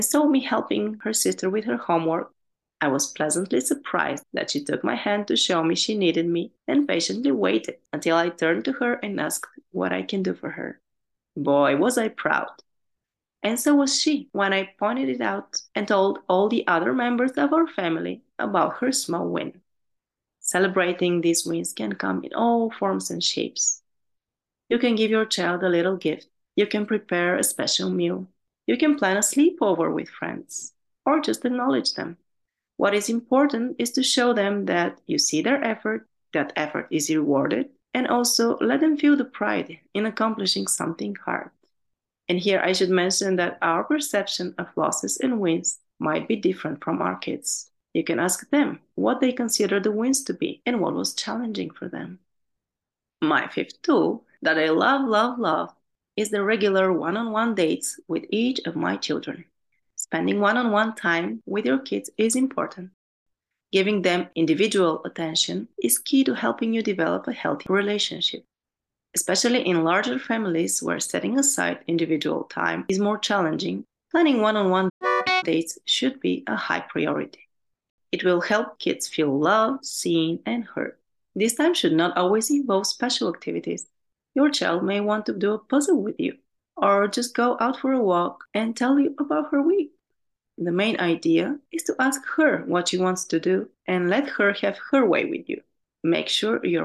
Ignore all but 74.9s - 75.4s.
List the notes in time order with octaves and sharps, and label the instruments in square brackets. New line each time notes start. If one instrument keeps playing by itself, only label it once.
[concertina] F#4 B4 D5
[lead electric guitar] F#4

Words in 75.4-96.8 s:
dates should be a high priority. It will help kids feel loved, seen, and heard. This time should not always involve special activities. Your child may want to do a puzzle with you, or just go out for a walk and tell you about her week. The main idea is to ask her what she wants to do and let her have her way with you. Make sure you're